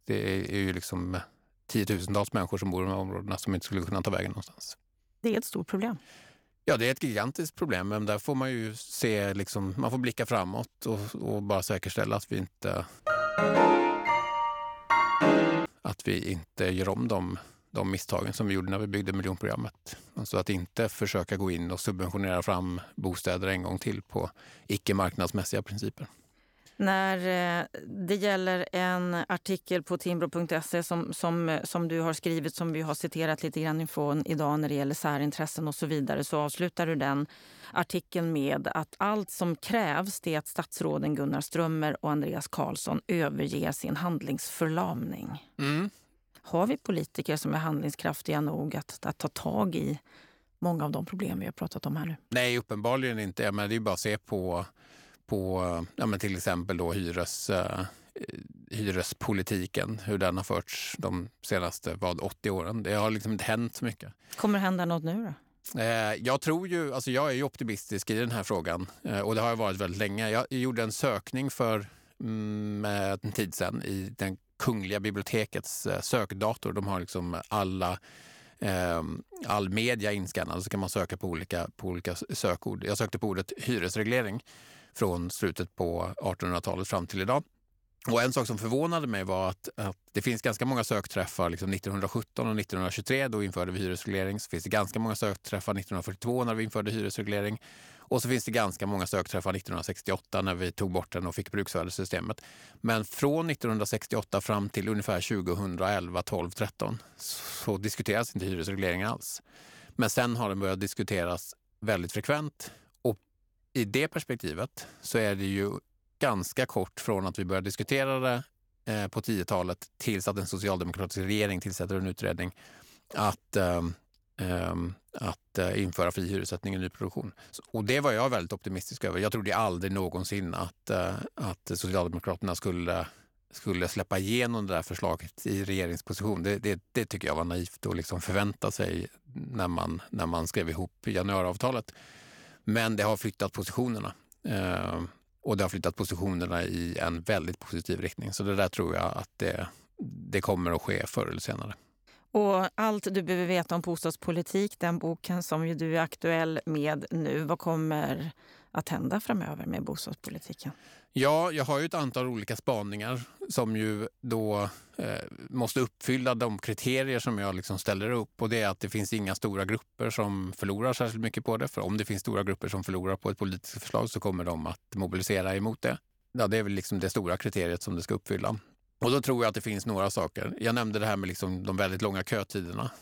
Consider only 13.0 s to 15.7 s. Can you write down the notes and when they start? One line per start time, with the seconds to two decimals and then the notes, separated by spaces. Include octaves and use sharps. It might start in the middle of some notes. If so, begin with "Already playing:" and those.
13.07 D#5 F6
13.38 G#3 C#4
13.55 G#3 C#4 D#4 F4 A4 A#4
14.05 D5 A#5 C7
14.90 A#5 C#6 F6 A#6 C7
15.21 D#3 E3 F#3 G#3 C#4 D4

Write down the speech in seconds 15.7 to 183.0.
att vi inte gör om de, de misstagen som vi gjorde när vi byggde miljonprogrammet. Alltså att inte försöka gå in och subventionera fram bostäder en gång till på icke marknadsmässiga principer. När eh, det gäller en artikel på timbro.se som, som, som du har skrivit, som vi har citerat lite grann ifrån idag när det gäller särintressen och så vidare, så avslutar du den artikeln med att allt som krävs det är att statsråden Gunnar Strömmer och Andreas Karlsson överger sin handlingsförlamning. Mm. Har vi politiker som är handlingskraftiga nog att, att ta tag i många av de problem vi har pratat om här nu? Nej, uppenbarligen inte. Men det är bara att se på på ja, men till exempel då hyres, uh, hyrespolitiken, hur den har förts de senaste vad, 80 åren. Det har liksom inte hänt så mycket. Kommer det hända något nu då? Eh, jag tror ju, alltså jag är ju optimistisk i den här frågan eh, och det har jag varit väldigt länge. Jag gjorde en sökning för mm, en tid sedan i den Kungliga bibliotekets eh, sökdator. De har liksom alla ehm, all media inskannad så kan man söka på olika, på olika sökord. Jag sökte på ordet hyresreglering från slutet på 1800-talet fram till idag. Och en sak som förvånade mig var att, att det finns ganska många sökträffar liksom 1917 och 1923, då införde vi hyresreglering. Så finns det ganska många sökträffar 1942 när vi införde hyresreglering. Och så finns det ganska många sökträffar 1968 när vi tog bort den och fick bruksvärdessystemet. Men från 1968 fram till ungefär 2011, 12, 13 så diskuteras inte hyresreglering alls. Men sen har den börjat diskuteras väldigt frekvent i det perspektivet så är det ju ganska kort från att vi började diskutera det eh, på 10-talet tills att en socialdemokratisk regering tillsätter en utredning att, eh, ehm, eh, att införa fri hyressättning i nyproduktion. Och det var jag väldigt optimistisk över. Jag trodde aldrig någonsin att, eh, att Socialdemokraterna skulle skulle släppa igenom det där förslaget i regeringsposition. Det, det, det tycker jag var naivt att liksom förvänta sig när man, när man skrev ihop januariavtalet. Men det har flyttat positionerna. Eh, och det har flyttat positionerna i en väldigt positiv riktning. Så det där tror jag att det, det kommer att ske förr eller senare. Och allt du behöver veta om bostadspolitik, den boken som ju du är aktuell med nu, vad kommer att hända framöver med bostadspolitiken? Ja, jag har ju ett antal olika spaningar som ju då eh, måste uppfylla de kriterier som jag liksom ställer upp och det är att det finns inga stora grupper som förlorar särskilt mycket på det. För om det finns stora grupper som förlorar på ett politiskt förslag så kommer de att mobilisera emot det. Ja, det är väl liksom det stora kriteriet som det ska uppfylla. Och då tror jag att det finns några saker. Jag nämnde det här med liksom de väldigt långa kötiderna.